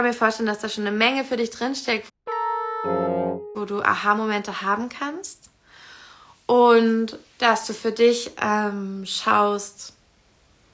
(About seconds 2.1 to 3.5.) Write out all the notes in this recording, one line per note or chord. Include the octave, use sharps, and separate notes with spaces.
A4 A#4 A#5
F#2 F3 G#4